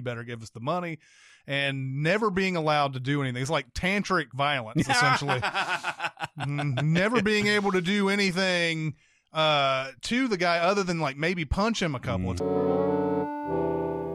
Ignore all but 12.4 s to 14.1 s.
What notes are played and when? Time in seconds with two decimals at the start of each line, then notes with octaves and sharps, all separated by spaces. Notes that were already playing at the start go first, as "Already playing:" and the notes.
Already playing: F#2 D3 F#3
12.54 B3
12.66 C4
12.76 C#4
12.87 D4
13.44 E2 C3 E3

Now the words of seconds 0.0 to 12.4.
better give us the money, and never being allowed to do anything. It's like tantric violence, essentially. Mm, never being able to do anything uh, to the guy other than like maybe punch him a couple of Mhm.